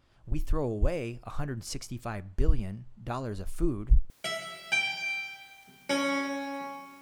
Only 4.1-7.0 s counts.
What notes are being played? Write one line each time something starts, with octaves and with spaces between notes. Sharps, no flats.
E5
G5
C#4